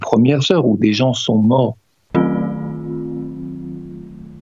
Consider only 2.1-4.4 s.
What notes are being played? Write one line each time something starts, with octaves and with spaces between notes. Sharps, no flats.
D#3 F#3 A3 C4 F4